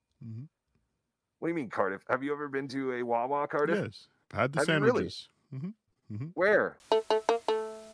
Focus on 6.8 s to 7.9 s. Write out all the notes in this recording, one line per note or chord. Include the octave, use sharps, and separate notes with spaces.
A3
A3
A#3
A3